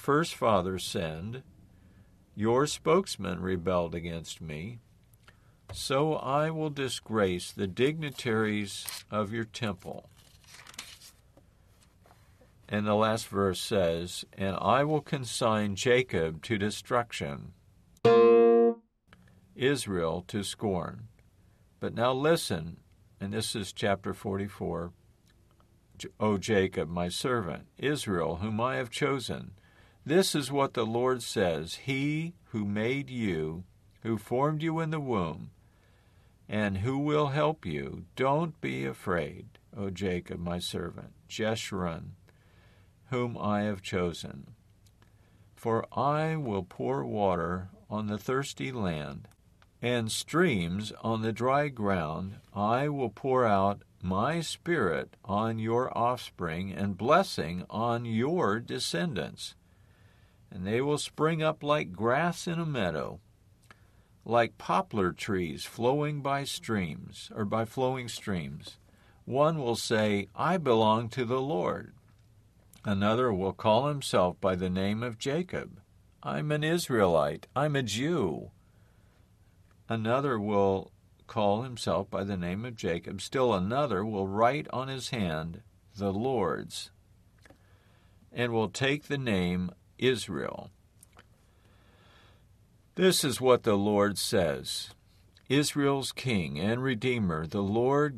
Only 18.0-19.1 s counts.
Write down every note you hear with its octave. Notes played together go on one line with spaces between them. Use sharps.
A#3 F4 A#4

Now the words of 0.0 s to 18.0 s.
first father sinned, your spokesman rebelled against me, so I will disgrace the dignitaries of your temple. And the last verse says, And I will consign Jacob to destruction,